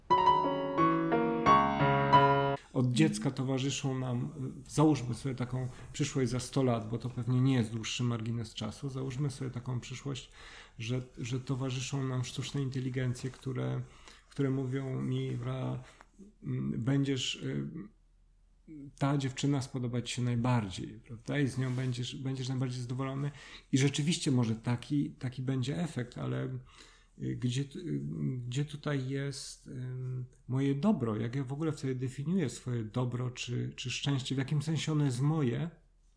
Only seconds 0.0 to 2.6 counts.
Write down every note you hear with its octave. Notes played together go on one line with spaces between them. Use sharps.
F#3 B5
A#5
B5
C#4
E3 C#6
A#3
C#2 C#6
C#3
C#3 B5